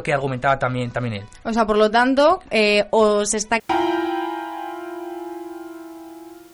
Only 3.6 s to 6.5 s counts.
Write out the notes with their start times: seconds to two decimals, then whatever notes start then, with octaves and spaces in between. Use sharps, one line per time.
3.69 E4 F4 G5 G#5 A#5 B5